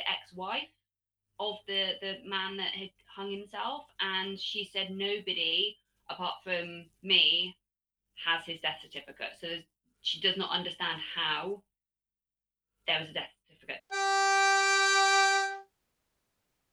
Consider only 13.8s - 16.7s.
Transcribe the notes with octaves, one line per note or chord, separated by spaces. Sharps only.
G4 G5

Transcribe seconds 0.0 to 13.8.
the ex-wife of the, the man that had hung himself. And she said nobody, apart from me, has his death certificate. So she does not understand how there was a death certificate